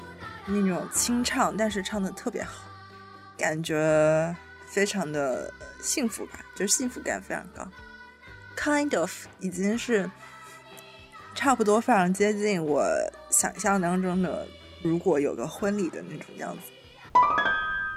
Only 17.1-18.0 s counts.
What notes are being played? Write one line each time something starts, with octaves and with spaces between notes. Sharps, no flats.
B5
D6
D#6
G#6
G6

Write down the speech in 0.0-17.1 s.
那种清唱，但是唱的特别好，感觉非常的幸福吧，就是幸福感非常高。Kind of 已经是 差不多非常接近我想象当中的，如果有个婚礼的那种样子。